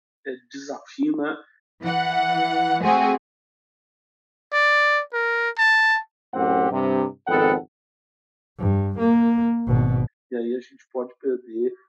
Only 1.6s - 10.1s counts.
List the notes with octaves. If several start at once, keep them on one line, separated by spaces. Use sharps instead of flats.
E3 F#5
A3 C4 F#4 G#4
D5
A#4
A5
F#2 A2 C4 G4 F#5
G2 C3
G#1 F2 B3 A4 F#5 G5
G2
A#3
G#1 B2